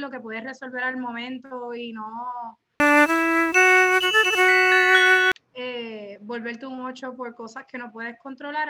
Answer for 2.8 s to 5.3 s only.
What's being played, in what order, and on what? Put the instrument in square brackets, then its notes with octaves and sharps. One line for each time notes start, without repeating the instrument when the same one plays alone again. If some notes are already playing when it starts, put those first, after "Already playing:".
Already playing: [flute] D4 [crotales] E7
[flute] E4
[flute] F#4 [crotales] E7
[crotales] E7
[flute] F#4 [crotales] F#7
[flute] A4
[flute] F#4 [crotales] E7
[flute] A4
F#4
[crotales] B6
A6
F#6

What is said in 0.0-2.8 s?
lo que puedes resolver al momento y no